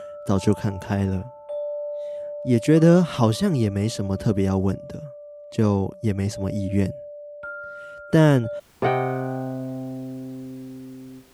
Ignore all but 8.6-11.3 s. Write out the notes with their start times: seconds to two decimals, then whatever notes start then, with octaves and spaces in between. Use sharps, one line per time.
8.82 C3 D#5 F#5 G5